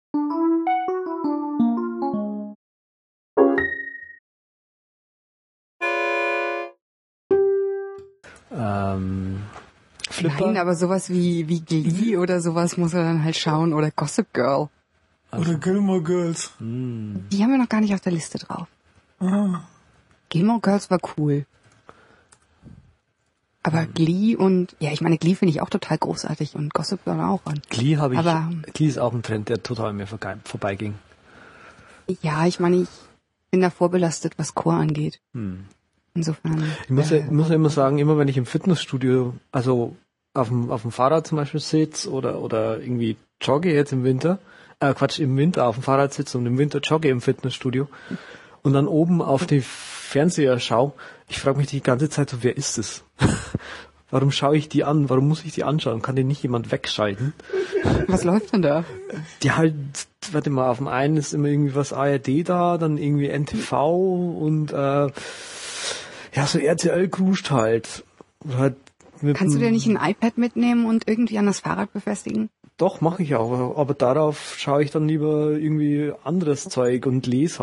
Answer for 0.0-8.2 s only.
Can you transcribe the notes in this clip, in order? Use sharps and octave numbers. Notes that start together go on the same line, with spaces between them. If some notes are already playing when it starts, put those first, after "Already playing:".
D4
E4
F#5
F#4
E4
D4
A#3
F4
C#4
G#3
C#4 F4 G4 G#4 B4 C#5
A#6
F4 G#4 B4 C#5 D5
G4